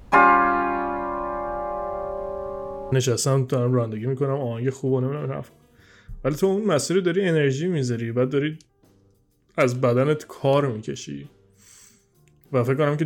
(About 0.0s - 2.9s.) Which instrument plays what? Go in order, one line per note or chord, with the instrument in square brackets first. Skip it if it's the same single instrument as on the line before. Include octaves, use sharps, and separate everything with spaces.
[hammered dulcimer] G3 C#4 F4 G4